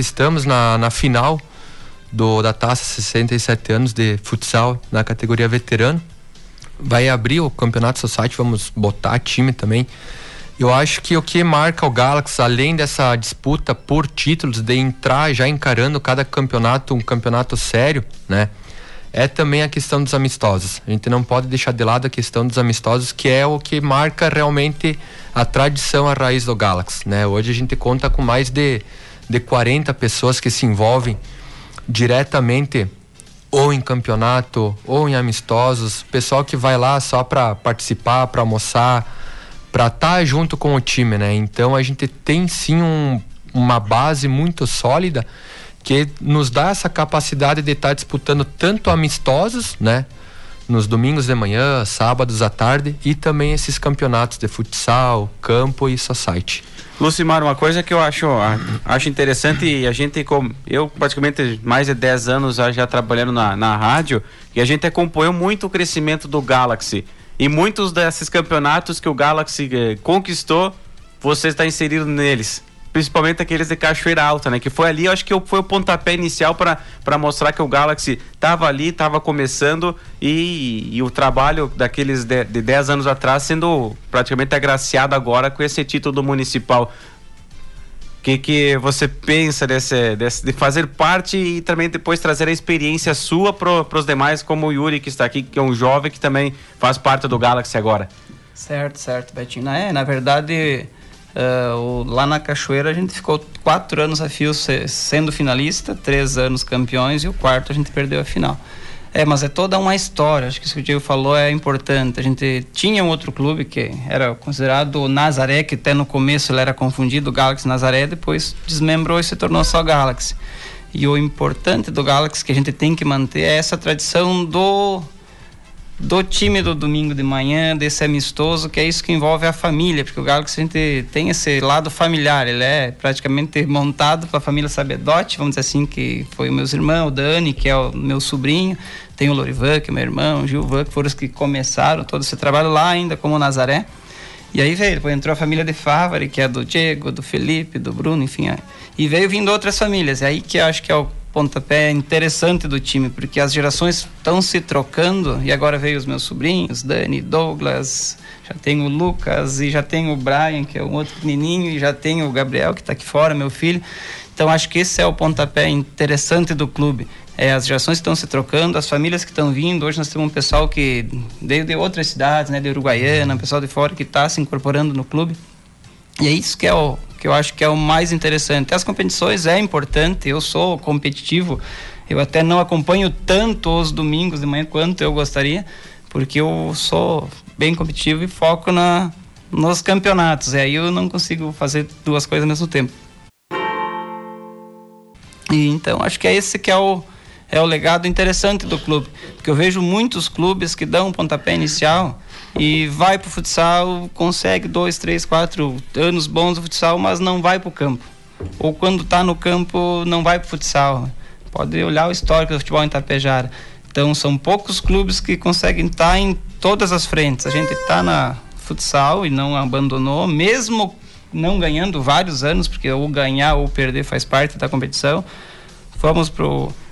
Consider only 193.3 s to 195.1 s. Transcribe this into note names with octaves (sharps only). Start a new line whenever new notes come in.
F3 A3 A#4 C5